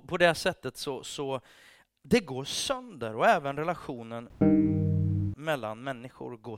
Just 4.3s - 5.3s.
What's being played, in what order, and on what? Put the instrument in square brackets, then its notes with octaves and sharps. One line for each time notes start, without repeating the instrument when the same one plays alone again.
[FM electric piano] G2 D#3